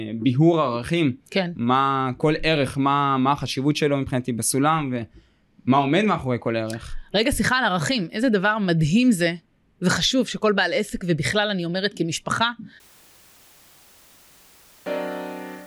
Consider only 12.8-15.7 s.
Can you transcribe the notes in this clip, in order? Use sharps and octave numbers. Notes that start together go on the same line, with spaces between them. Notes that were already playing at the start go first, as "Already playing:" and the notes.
F#3 C4 D4 A#4 D5 D#5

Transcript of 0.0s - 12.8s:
ביהור ערכים כן. מה כל ערך מה מה החשיבות שלו מבחינתי בסולם ומה עומד מאחורי כל ערך. רגע שיחה על ערכים איזה דבר מדהים זה וחשוב שכל בעל עסק ובכלל אני אומרת כמשפחה